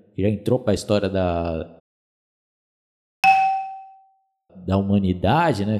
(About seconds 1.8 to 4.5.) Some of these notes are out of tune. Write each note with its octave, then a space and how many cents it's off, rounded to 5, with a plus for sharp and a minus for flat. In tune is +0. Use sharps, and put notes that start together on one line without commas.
G5 -30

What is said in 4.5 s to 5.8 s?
da humanidade, né?